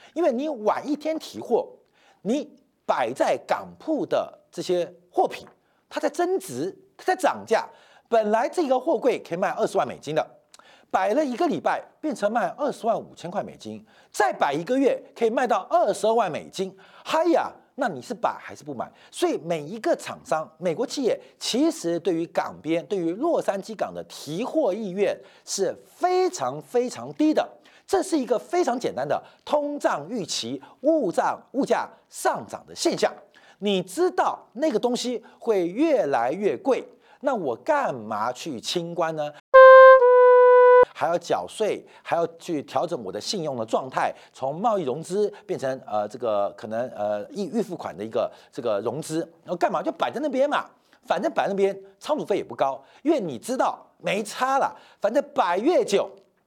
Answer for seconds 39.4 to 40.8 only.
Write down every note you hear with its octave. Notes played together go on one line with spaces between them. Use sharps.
C5
B4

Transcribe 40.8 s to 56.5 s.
还要缴税，还要去调整我的信用的状态，从贸易融资变成呃这个可能呃预预付款的一个这个融资，然后干嘛就摆在那边嘛？反正摆那边仓储费也不高，因为你知道没差了，反正摆越久